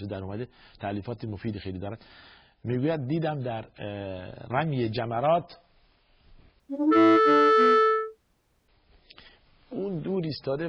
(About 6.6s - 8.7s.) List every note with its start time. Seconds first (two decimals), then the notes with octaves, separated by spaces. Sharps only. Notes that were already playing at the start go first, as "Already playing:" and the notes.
6.69 C#4
6.77 D4
6.85 D#4
6.92 E4 A4
7.25 D4
7.57 B3